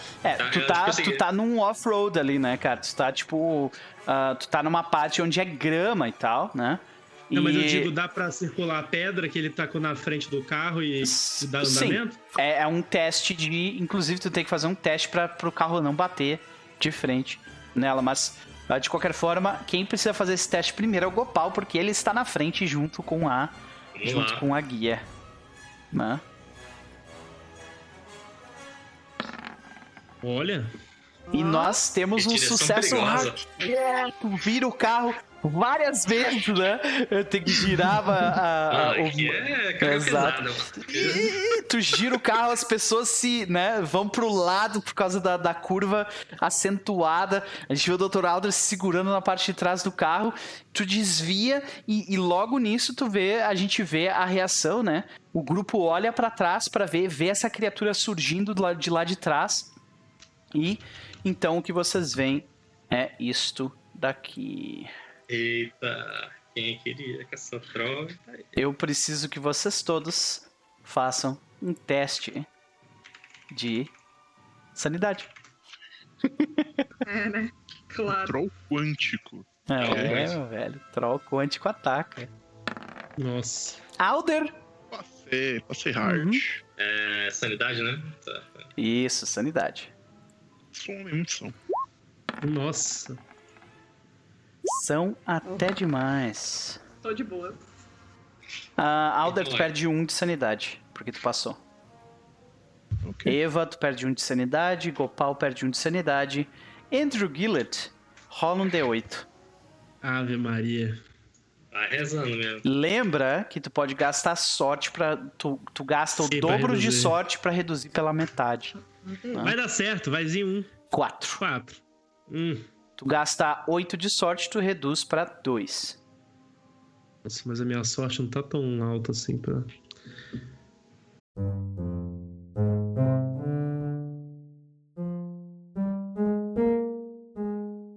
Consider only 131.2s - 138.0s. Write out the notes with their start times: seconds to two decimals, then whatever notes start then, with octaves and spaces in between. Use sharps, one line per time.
131.37 G2
131.77 F2
132.56 G#2
132.96 C3
133.37 D3
134.97 F3
135.76 G3
136.16 G#3
136.57 A#3
137.36 G#3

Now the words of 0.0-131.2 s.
É, Tá, tu tá, consegui. tu tá num off-road ali, né, cara? Tu tá, tipo... ah, tu tá numa parte onde é grama e tal, né? Não, mas eu E- digo, dá pra circular a pedra que ele tacou na frente do carro e, e dar Sim. andamento? É, é um teste de. Inclusive, tu tem que fazer um teste para pro carro não bater de frente nela. Mas, ah, de qualquer forma, quem precisa fazer esse teste primeiro é o Gopal, porque ele está na frente junto com a, Vamos junto lá. com a guia. Né? Olha. E nós temos Que um sucesso raqueto. Vira o carro várias vezes, né? Eu tenho que girar a, a- a- Mano, o- é carga Exato. mano. Ih, tu gira o carro, as pessoas se, né, vão pro lado por causa da, da curva acentuada. A gente vê o Dr. Aldrich se segurando na parte de trás do carro. Tu desvia e, e logo nisso tu vê, a gente vê a reação, né? O grupo olha pra trás pra ver, ver essa criatura surgindo de lá de trás. E então o que vocês veem é isto daqui. Eita, quem queria que essa droga. Eu preciso que vocês todos façam um teste de sanidade. É, né? Claro. Troll quântico. É, É. meu velho. Troll quântico ataca. Nossa. Alder! Passei, passei hard. Uhum. É, sanidade, né? Tá. Isso, sanidade. Som, muito som. Nossa. São até demais. Tô de boa. Ah, Alder, tu Então é. perde um de sanidade, porque tu passou. Ok. Eva, tu perde um de sanidade. Gopal perde um de sanidade. Andrew Gillett, rola um D8. Ave Maria. Tá rezando mesmo. Lembra que tu pode gastar sorte para tu, tu gasta o Sim, pra dobro de sorte pra reduzir pela metade. Ah. Vai dar certo, vai vir um. 4. Quatro. Hum. Tu gasta 8 de sorte, tu reduz pra 2. Nossa, mas a minha sorte não tá tão alta assim pra.